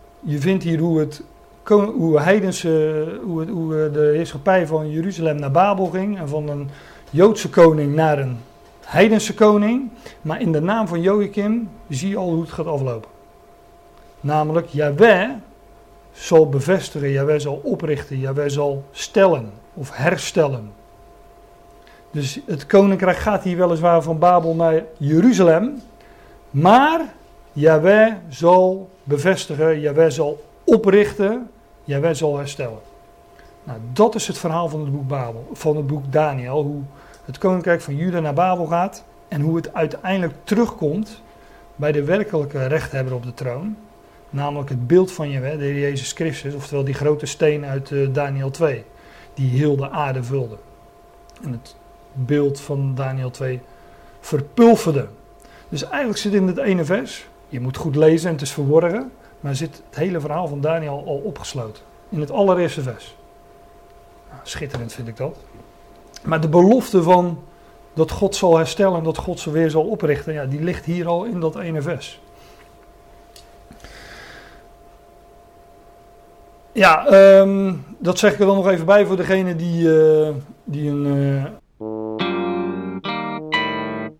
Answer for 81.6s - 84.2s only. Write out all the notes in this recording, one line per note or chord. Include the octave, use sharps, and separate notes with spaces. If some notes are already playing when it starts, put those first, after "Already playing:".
A2
F#2 G3 A#3 F4
D#3 G3 A#3
A2 G3 B5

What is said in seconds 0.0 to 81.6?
je vindt hier hoe het hoe, heidense, hoe, hoe de heerschappij van Jeruzalem naar Babel ging en van een Joodse koning naar een heidense koning. Maar in de naam van Joachim zie je al hoe het gaat aflopen. Namelijk, Yahweh zal bevestigen, Yahweh zal oprichten, Yahweh zal stellen of herstellen. Dus het koninkrijk gaat hier weliswaar van Babel naar Jeruzalem. Maar Yahweh zal bevestigen, Yahweh zal oprichten, Yahweh zal herstellen. Nou, dat is het verhaal van het boek, Babel, van het boek Daniel. Hoe het koninkrijk van Juda naar Babel gaat en hoe het uiteindelijk terugkomt bij de werkelijke rechthebber op de troon. Namelijk het beeld van Yahweh, de Heer Jezus Christus, oftewel die grote steen uit uh, Daniel 2, die heel de aarde vulde. En het beeld van Daniel 2 verpulverde. Dus eigenlijk zit in het ene vers, je moet goed lezen en het is verborgen, maar zit het hele verhaal van Daniel al opgesloten. In het allereerste vers. Nou, schitterend vind ik dat. Maar de belofte van dat God zal herstellen en dat God ze weer zal oprichten, ja, die ligt hier al in dat ene vers. Ja, um, dat zeg ik er dan nog even bij voor degene die, uh, die een, uh,